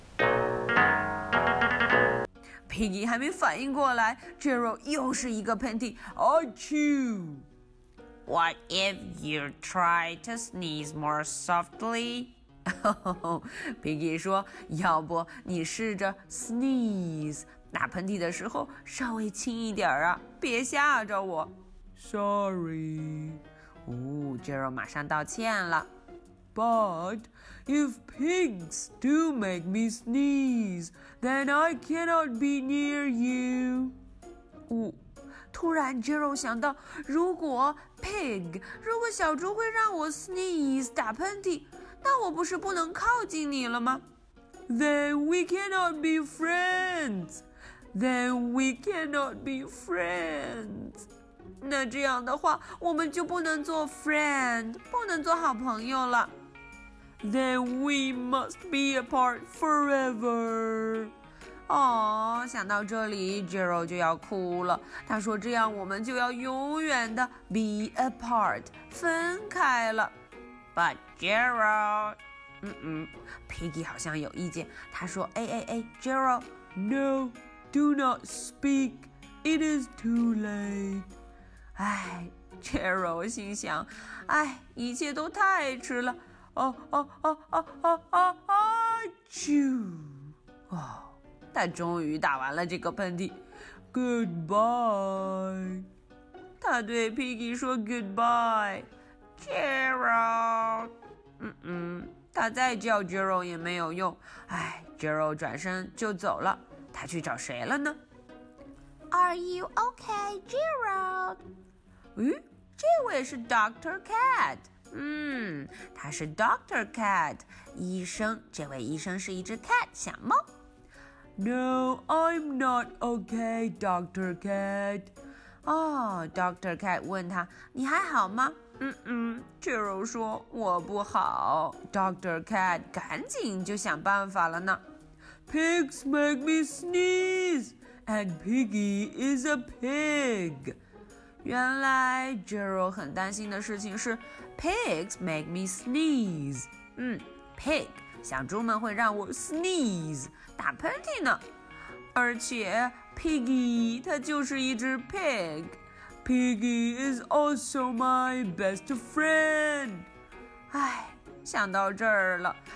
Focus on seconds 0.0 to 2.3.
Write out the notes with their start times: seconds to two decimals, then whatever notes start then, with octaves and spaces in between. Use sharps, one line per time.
0.19 B1 A#2 F#3 D#4
0.69 A#3
0.76 F#2 D#3 G#3 B3
1.33 E2 B2 F#3 A#3
1.47 A#3
1.61 A#3
1.71 B3
1.80 A#3
1.90 B1 A#2 G#3 B3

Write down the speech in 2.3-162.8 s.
？Piggy 还没反应过来，Jero 又是一个喷嚏。a c h e What if you try to sneeze more softly？Piggy 说：“ 要不你试着 sneeze，打喷嚏的时候稍微轻一点啊，别吓着我。” Sorry。哦，Jero 马上道歉了。But if pigs do make me sneeze, then I cannot be near you. 哦，突然 Jero 想到，如果 pig，如果小猪会让我 sneeze 打喷嚏，那我不是不能靠近你了吗？Then we cannot be friends. Then we cannot be friends. 那这样的话，我们就不能做 friend，不能做好朋友了。then we must be apart forever. 哦，想到这里，Jero 就要哭了。他说：“这样我们就要永远的 be apart，分开了。” But Jero，嗯嗯，Piggy 好像有意见。他说：“哎哎哎，Jero，No，do not speak. It is too late. 哎，Jero 心想：哎，一切都太迟了。啊啊啊啊啊啊啊！啾！哦，他终于打完了这个喷嚏。Goodbye！他对 Piggy 说 Goodbye。Gerald，嗯嗯，他再叫 Gerald 也没有用。哎，Gerald 转身就走了。他去找谁了呢？Are you okay, Gerald？咦，这位是 Doctor Cat。嗯，他是 Doctor Cat 医生。这位医生是一只 cat 小猫。No, I'm not okay, Doctor Cat. 哦，Doctor Cat 问他：“你还好吗？”嗯嗯，Jero 说：“我不好。”Doctor Cat 赶紧就想办法了呢。Pigs make me sneeze, and Piggy is a pig. 原来 Jero 很担心的事情是 Pigs make me sneeze。嗯，pig。小猪们会让我 sneeze 打喷嚏呢，而且 Piggy 它就是一只 pig。Piggy is also my best friend。唉，想到这儿了，